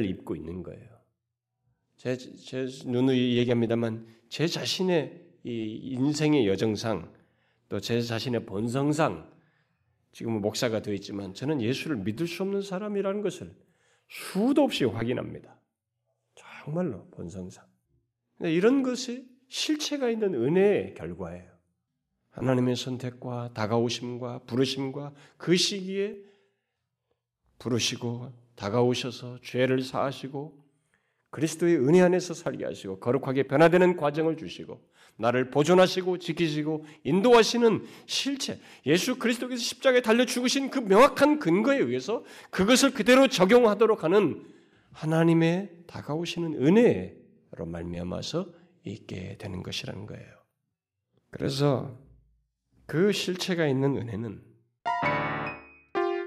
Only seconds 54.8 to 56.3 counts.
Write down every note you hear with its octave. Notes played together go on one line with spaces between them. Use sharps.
F5 A#5 B5
A1 D2 D5 B5 C#7
D#7
F4 G4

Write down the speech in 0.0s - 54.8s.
입고 있는 거예요. 제, 제 누누이 얘기합니다만 제 자신의 이 인생의 여정상 또제 자신의 본성상 지금은 목사가 되어 있지만 저는 예수를 믿을 수 없는 사람이라는 것을 수도 없이 확인합니다. 정말로 본성상. 이런 것이 실체가 있는 은혜의 결과예요. 하나님의 선택과 다가오심과 부르심과 그 시기에 부르시고 다가오셔서 죄를 사하시고 그리스도의 은혜 안에서 살게 하시고 거룩하게 변화되는 과정을 주시고 나를 보존하시고 지키시고 인도하시는 실체 예수 그리스도께서 십자가에 달려 죽으신 그 명확한 근거에 의해서 그것을 그대로 적용하도록 하는 하나님의 다가오시는 은혜로 말미암아서 있게 되는 것이라는 거예요. 그래서 그 실체가 있는 은혜는